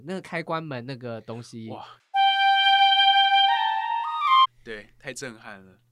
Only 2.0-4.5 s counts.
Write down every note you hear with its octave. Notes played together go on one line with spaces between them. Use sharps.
G5
A#5
A5
A#5
D#6
D6
C6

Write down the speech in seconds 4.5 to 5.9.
对，太震撼了！